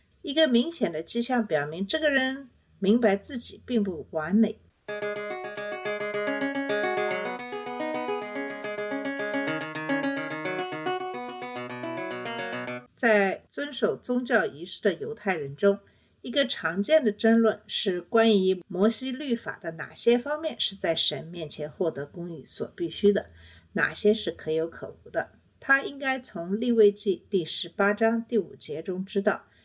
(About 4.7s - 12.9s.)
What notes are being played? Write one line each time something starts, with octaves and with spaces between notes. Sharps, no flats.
G#3
G#3
G#3
F#4
G#3
G#3
F#4
G#3
G#3
G#3
C#4
C#4
C#4
G#3
F#4
G#3
F#3
B3
B3
G#4
B3
D#4
B3
G#4
G#3
C#4
G#3
G#3
G#3
C#4
C#4
G#3
C#4
D#3
D#3
D#3
C#4
C#4
D#3
D#3
F#3
F#4
D#3
F#4
F#4
B3
F#4
B3
B2
B2
E4
F#3
B2
A#3
F#3
B2
B2